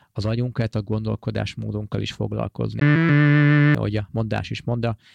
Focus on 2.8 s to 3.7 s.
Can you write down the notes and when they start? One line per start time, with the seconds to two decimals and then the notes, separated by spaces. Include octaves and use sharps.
2.81 D3
2.95 E3
3.09 D3